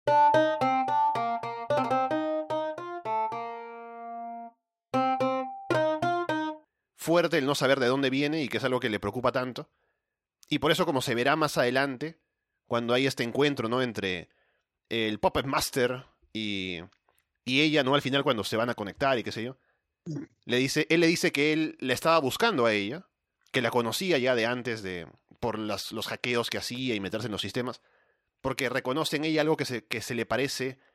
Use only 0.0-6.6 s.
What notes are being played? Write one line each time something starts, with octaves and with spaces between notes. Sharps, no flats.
D4
D#4
C4
D4
A#3
A#3
D4
C4
A#3
C4
D#4
D#4
F4
A3
A#3
C4
C4
F4
D#4
F4
D#4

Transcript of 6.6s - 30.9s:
fuerte el no saber de dónde viene y que es algo que le preocupa tanto. Y por eso, como se verá más adelante, cuando hay este encuentro, ¿no? Entre el Puppet Master y, y ella, ¿no? Al final, cuando se van a conectar y qué sé yo. Le dice, él le dice que él le estaba buscando a ella, que la conocía ya de antes de. por los hackeos que hacía y meterse en los sistemas. Porque reconoce en ella algo que se, que se le parece